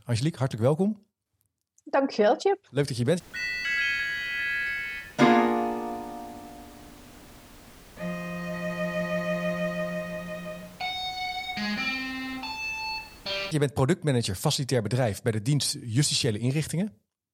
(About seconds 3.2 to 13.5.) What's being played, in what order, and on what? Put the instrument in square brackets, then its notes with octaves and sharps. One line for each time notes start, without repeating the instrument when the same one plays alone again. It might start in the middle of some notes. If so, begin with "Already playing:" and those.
[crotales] F#6 A#6 B6 E7
F6 G#6 B6 C#7 E7 F#7
F6 G#6 C#7 D#7 G7
G#6
A6
C#7
[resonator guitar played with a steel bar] A#3 B3 D4 F4 G#4 A#4
[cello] F3 D#5
[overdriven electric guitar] F#5
G#3
C4
A5
G3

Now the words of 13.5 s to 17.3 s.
Je bent productmanager facilitair bedrijf bij de dienst Justitiële Inrichtingen.